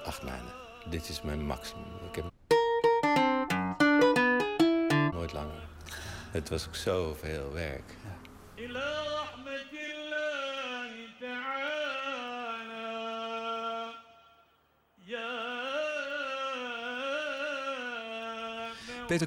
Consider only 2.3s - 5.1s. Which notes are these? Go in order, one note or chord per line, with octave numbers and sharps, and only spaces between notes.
A#4
A#4
D4
C4
F#2
D4
B4
B3
G#4
E4
D3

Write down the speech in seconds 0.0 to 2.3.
acht maanden. dit is mijn maximum. Ik heb